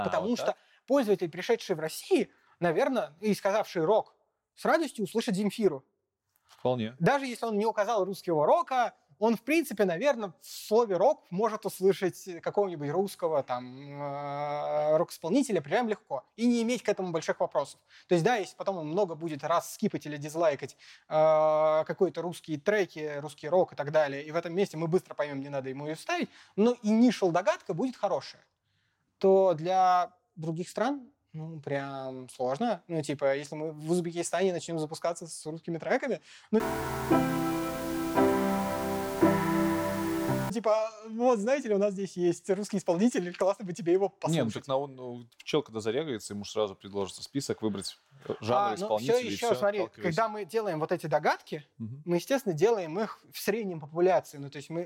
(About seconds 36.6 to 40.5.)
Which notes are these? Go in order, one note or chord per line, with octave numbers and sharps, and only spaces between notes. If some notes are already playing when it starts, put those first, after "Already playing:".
Already playing: D2 C3 A3 E4
E3 C4 E4
G2 G3 C4 E4 G4
G2 E3 G3 E4
C3 G3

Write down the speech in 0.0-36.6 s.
А, потому вот что так? пользователь, пришедший в Россию, наверное, и сказавший рок, с радостью услышит Земфиру. Вполне. Даже если он не указал русского рока, он, в принципе, наверное, в слове рок может услышать какого-нибудь русского там э, рок-исполнителя прям легко и не иметь к этому больших вопросов. То есть, да, если потом он много будет раз скипать или дизлайкать э, какой-то русские треки, русский рок и так далее, и в этом месте мы быстро поймем, не надо ему ее ставить, но initial догадка будет хорошая, то для других стран ну, прям сложно. Ну, типа, если мы в Узбекистане начнем запускаться с русскими треками, ну,